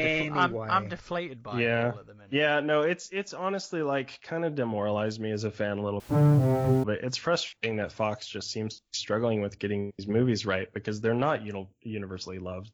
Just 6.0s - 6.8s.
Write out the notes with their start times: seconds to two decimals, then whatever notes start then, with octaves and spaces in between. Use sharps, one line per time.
6.11 D3
6.41 C3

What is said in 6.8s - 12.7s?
bit. It's frustrating that Fox just seems struggling with getting these movies right because they're not you know universally loved.